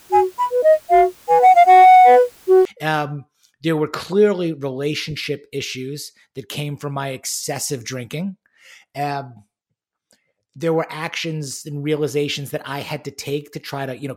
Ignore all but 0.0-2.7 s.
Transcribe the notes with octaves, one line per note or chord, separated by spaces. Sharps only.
F#4 G#5
B5
B4
D#5
F#4 F5
B4 G#5
F#5
F5
F#4 F#5
B4
F#4